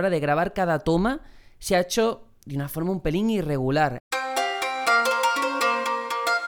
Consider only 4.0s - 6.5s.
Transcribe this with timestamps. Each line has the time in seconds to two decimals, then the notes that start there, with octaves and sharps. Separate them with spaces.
4.12 C4 G5
4.36 G4 F5
4.62 C4 G5
4.87 A#3 F5
5.05 C5
5.11 A#3
5.23 A#4
5.36 C#4
5.42 C5
5.61 A#3 C5
5.86 A#3
6.10 A#3
6.27 F5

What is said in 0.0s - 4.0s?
hora de grabar cada toma se ha hecho de una forma un pelín irregular.